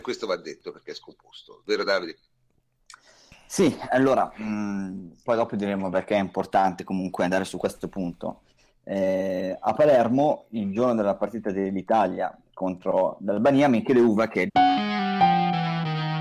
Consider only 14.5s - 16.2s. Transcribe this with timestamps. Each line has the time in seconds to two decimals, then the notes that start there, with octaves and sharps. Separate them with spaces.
14.56 C#4 F#5
14.77 G#3
14.99 G3
15.20 F3 G5
15.53 E3
15.85 D#3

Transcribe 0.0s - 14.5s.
questo va detto perché è scomposto, vero Davide? Sì, allora, mh, mm, poi dopo diremo perché è importante comunque andare su questo punto. Eh, a Palermo, il giorno della partita dell'Italia contro l'Albania, Michele Uva, che è il